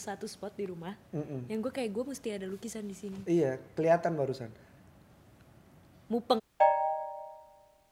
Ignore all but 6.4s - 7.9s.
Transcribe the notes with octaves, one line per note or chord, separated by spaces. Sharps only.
D5 D#5 G5 A#5 B5